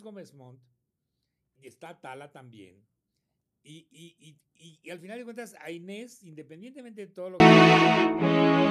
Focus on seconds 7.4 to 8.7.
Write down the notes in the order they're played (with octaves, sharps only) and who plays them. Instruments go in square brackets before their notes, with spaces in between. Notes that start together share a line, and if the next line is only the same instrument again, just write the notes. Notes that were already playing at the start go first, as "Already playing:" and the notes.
Already playing: [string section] E3 A3 D#4 F#4
E3 G#3 C#4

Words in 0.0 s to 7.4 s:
Gómez Montt, y está Tala también. Y, y- y- y- y al final de cuentas, a Inés, independientemente de todo lo